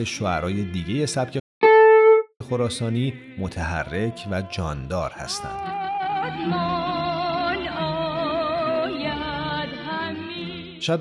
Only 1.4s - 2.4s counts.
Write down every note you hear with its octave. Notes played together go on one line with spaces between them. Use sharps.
A4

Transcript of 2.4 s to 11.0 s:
خراسانی متحرک و جاندار هستند. شاید